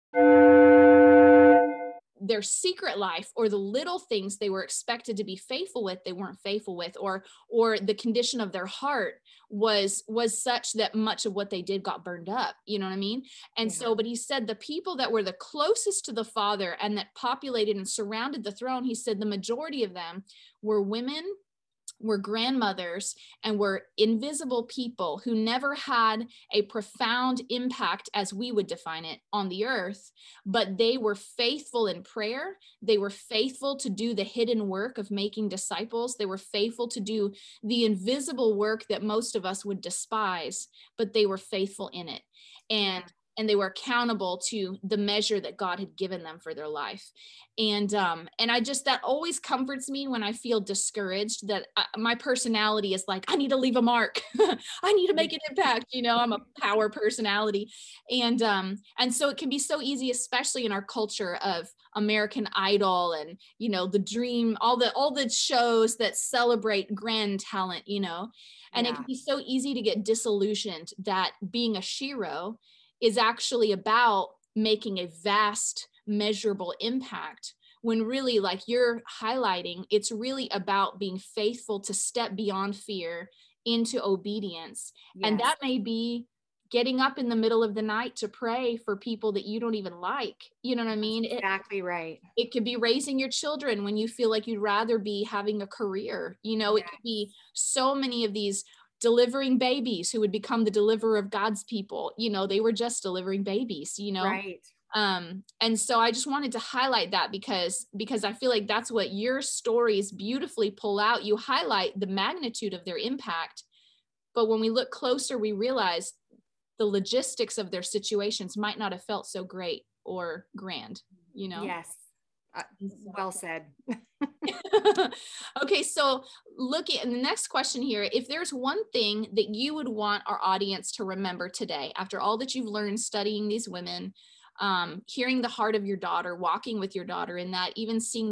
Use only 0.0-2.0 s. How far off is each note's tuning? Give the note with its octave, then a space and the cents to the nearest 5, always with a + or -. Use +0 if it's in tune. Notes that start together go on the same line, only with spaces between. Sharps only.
D4 +0 B4 +20 F5 +0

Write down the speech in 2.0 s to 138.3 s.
their secret life or the little things they were expected to be faithful with they weren't faithful with or or the condition of their heart was was such that much of what they did got burned up you know what i mean and yeah. so but he said the people that were the closest to the father and that populated and surrounded the throne he said the majority of them were women were grandmothers and were invisible people who never had a profound impact as we would define it on the earth but they were faithful in prayer. They were faithful to do the hidden work of making disciples. They were faithful to do the invisible work that most of us would despise but they were faithful in it. And and they were accountable to the measure that God had given them for their life. And um, and I just that always comforts me when I feel discouraged. That I, uh, my personality is like I need to leave a mark, I need to make an impact. You know, I'm a power personality, and um, and so it can be so easy, especially in our culture of American Idol and you know the Dream, all the all the shows that celebrate grand talent. You know, and yeah. it can be so easy to get disillusioned that being a shero is actually about making a vast measurable impact when really like you're highlighting it's really about being faithful to step beyond fear into obedience. Yes. and that may be getting up in the middle of the night to pray for people that you don't even like. You know what i mean? Exactly right. it could be raising your children when you feel like you'd rather be having a career. You know yes. it could be so many of these delivering babies who would become the deliverer of God's people. You know, they were just delivering babies, you know. Right. Um, and so I just wanted to highlight that because because I feel like that's what your stories beautifully pull out. You highlight the magnitude of their impact, but when we look closer, we realize the logistics of their situations might not have felt so great or grand, you know. Yes. Uh, well said. okay, so looking at the next question here, if there's one thing that you would want our audience to remember today, after all that you've learned studying these women, um, hearing the heart of your daughter, walking with your daughter in that, even seeing